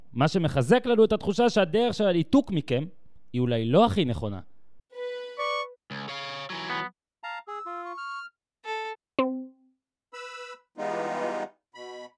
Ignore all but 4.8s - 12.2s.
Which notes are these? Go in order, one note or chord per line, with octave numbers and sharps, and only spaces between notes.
B4
D5 C#6
C#2
C#5 F5
E3 F#3
B3
F5 A5 A#5
G#4 E6
F4
C#6
F6
A4
C4
B4 B5 E6
E3 G3 G#3 B3 D#4 F4
B2 B5